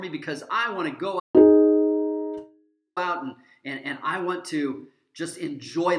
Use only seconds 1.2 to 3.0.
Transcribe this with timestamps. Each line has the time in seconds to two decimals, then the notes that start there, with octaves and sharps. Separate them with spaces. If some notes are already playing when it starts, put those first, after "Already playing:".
1.35 D#4 G#4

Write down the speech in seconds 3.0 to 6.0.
out and, and, and I want to just enjoy